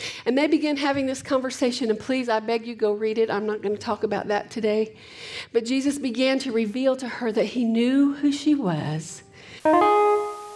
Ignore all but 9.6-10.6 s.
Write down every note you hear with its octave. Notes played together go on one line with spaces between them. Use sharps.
D#4
F4
G#4